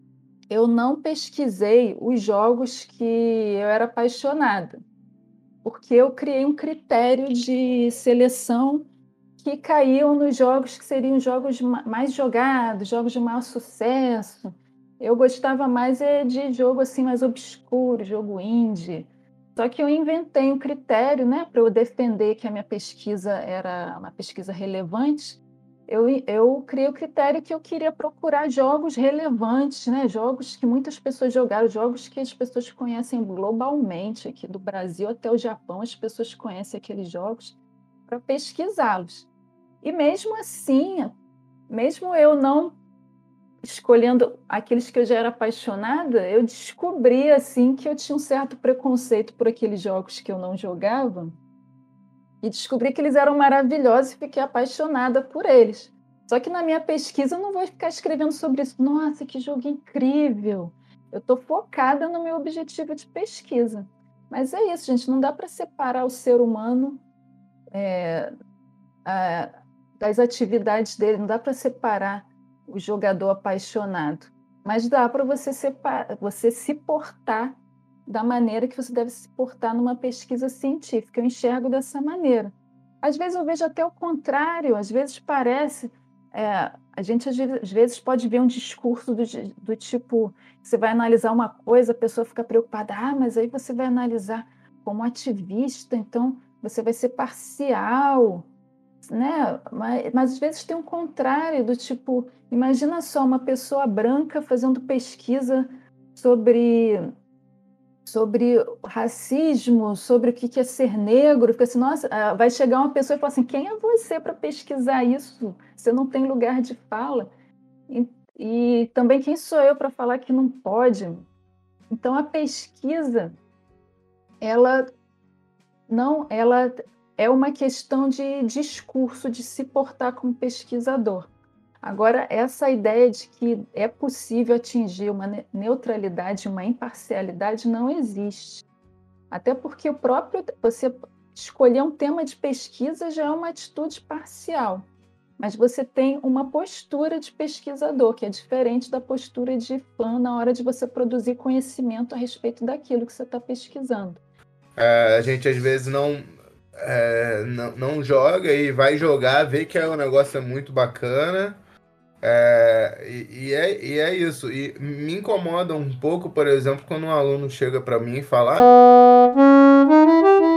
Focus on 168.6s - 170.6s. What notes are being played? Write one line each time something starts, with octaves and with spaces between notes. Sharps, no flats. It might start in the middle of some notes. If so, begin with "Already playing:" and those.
Already playing: B3
C#4
D#4
E4
G4
E4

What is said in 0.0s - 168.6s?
eu não pesquisei os jogos que eu era apaixonada, porque eu criei um critério de seleção que caíam nos jogos que seriam jogos mais jogados, jogos de maior sucesso, eu gostava mais é de jogo assim mais obscuro, jogo indie. Só que eu inventei um critério, né, para eu defender que a minha pesquisa era uma pesquisa relevante. Eu, eu criei o critério que eu queria procurar jogos relevantes, né, jogos que muitas pessoas jogaram, jogos que as pessoas conhecem globalmente, aqui do Brasil até o Japão, as pessoas conhecem aqueles jogos, para pesquisá-los. E mesmo assim, mesmo eu não escolhendo aqueles que eu já era apaixonada, eu descobri assim que eu tinha um certo preconceito por aqueles jogos que eu não jogava e descobri que eles eram maravilhosos e fiquei apaixonada por eles. Só que na minha pesquisa eu não vou ficar escrevendo sobre isso. Nossa, que jogo incrível! Eu estou focada no meu objetivo de pesquisa. Mas é isso, gente. Não dá para separar o ser humano é, a, das atividades dele. Não dá para separar o jogador apaixonado. Mas dá para você, você se portar da maneira que você deve se portar numa pesquisa científica. Eu enxergo dessa maneira. Às vezes eu vejo até o contrário, às vezes parece. É, a gente às vezes pode ver um discurso do, do tipo: você vai analisar uma coisa, a pessoa fica preocupada, ah, mas aí você vai analisar como ativista, então você vai ser parcial né? Mas, mas, às vezes tem um contrário do tipo, imagina só uma pessoa branca fazendo pesquisa sobre sobre racismo, sobre o que é ser negro, fica assim, nossa, ah, vai chegar uma pessoa e falar assim, quem é você para pesquisar isso? Você não tem lugar de fala. E, e também quem sou eu para falar que não pode? Então a pesquisa, ela não, ela é uma questão de discurso, de se portar como pesquisador. Agora, essa ideia de que é possível atingir uma neutralidade, uma imparcialidade, não existe. Até porque o próprio você escolher um tema de pesquisa já é uma atitude parcial. Mas você tem uma postura de pesquisador, que é diferente da postura de fã na hora de você produzir conhecimento a respeito daquilo que você está pesquisando. É, a gente às vezes não, é, não, não, joga e vai jogar, vê que é um negócio muito bacana. É, e, e, é, e é isso. E me incomoda um pouco, por exemplo, quando um aluno chega para mim e fala: